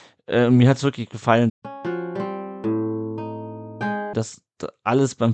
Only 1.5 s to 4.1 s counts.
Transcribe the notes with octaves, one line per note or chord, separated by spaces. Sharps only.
C#4
F3 F#4
G3 C4
A2
D#4
G#3 G#4 G5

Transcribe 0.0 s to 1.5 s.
Äh, mir hat es wirklich gefallen,